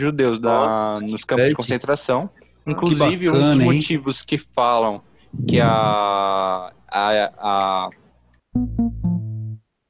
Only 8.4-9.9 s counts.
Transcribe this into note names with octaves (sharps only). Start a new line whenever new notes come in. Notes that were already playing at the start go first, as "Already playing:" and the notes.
A1 A2 B3
A#3
A2 F3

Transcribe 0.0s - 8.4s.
judeus, da, nos campos de concentração. Inclusive, um bacana, dos hein? motivos que falam que a. a, a